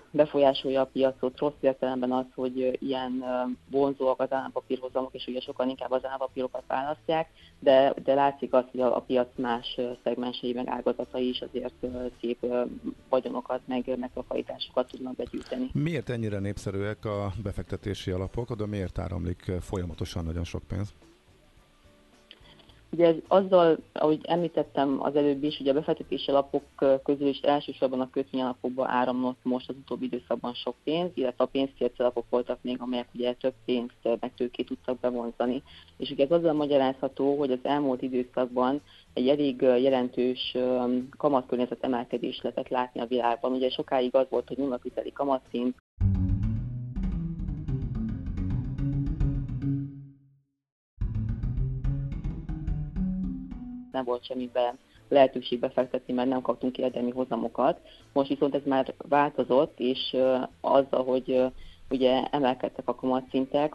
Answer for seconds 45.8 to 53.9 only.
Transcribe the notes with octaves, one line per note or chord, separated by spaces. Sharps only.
G2
F#2
G#2
A2
B2
F#3
F3
E3
D#3
D3
D#3
C3
A#2
A2
F2
F2
F#2
B2
C3
C#3
C#3
D#3
C#3
A#2
B2
C#3
A#2
A2
A#2
B2
C3
C#3
E3
D#3
E3
D#3
D3
F#3
C4
B3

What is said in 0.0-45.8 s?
befolyásolja a piacot, rossz értelemben az, hogy ilyen ö, vonzóak az állampapírhozamok, és ugye sokan inkább az állampapírokat választják, de, de látszik az, hogy a, a piac más szegmensei, meg ágazatai is azért ö, szép ö, vagyonokat, meg megtakarításokat tudnak begyűjteni. Miért ennyire népszerűek a befektetési alapok, oda miért áramlik folyamatosan nagyon sok pénz? Ugye azzal, ahogy említettem az előbb is, ugye a befektetési alapok közül is elsősorban a kötvényalapokba áramlott most az utóbbi időszakban sok pénz, illetve a pénzpiaci alapok voltak még, amelyek ugye több pénzt meg tőkét tudtak bevonzani. És ugye ez azzal magyarázható, hogy az elmúlt időszakban egy elég jelentős kamatkörnyezet emelkedés lehetett látni a világban. Ugye sokáig az volt, hogy nulla kamatszint,